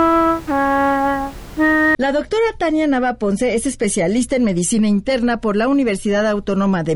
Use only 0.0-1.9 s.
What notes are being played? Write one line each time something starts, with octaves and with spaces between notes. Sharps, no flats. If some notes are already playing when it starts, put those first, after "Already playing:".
Already playing: E4
D#4
C#4
D#4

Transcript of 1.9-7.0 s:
La doctora Tania Nava Ponce es especialista en medicina interna por la Universidad Autónoma de